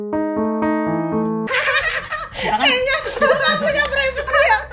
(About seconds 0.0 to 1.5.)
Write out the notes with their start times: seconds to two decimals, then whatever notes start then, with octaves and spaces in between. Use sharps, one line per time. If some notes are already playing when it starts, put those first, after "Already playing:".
Already playing: G#3
0.13 D#4
0.36 A3
0.62 D#4
0.86 E3
1.12 A3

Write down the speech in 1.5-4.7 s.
Ya kan? kayaknya lu gak punya privacy ya